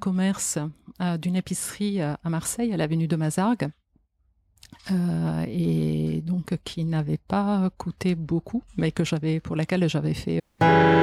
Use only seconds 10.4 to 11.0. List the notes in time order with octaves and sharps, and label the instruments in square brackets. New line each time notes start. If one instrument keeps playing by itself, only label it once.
[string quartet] F#2 C#3 G3 [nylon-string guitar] E3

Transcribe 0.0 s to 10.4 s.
commerce d'une épicerie à Marseille, à l'avenue de Mazargues. Euh, et donc qui n'avait pas coûté beaucoup, mais que j'avais pour laquelle j'avais fait